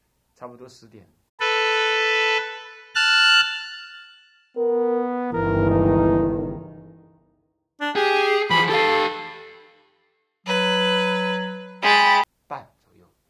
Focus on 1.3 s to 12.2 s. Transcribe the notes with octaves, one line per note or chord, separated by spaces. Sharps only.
A4 B4
A5 F6 F#6
B3 A#4
G1 C#2 D#3 E3 A#4
D#4
D4
G4 G#4
E3 F3 B5
G4 A4 F5
F#3 B4
G#3 G5 B5 A6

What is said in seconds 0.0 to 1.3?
差不多十点